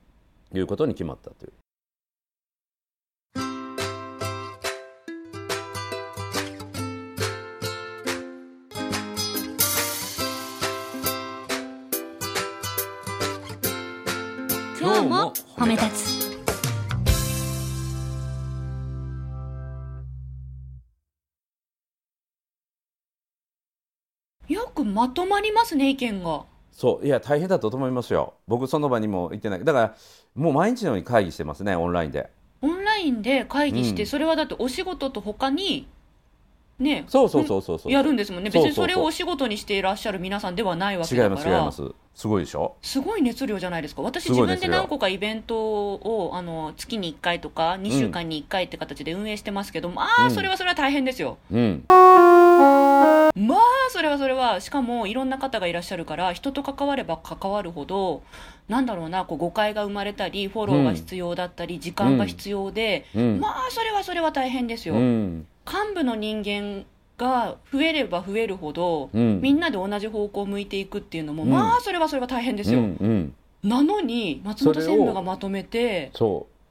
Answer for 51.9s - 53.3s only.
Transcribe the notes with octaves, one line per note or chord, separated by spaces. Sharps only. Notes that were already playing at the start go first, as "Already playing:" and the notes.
Already playing: F#4
F4
C#4
D#4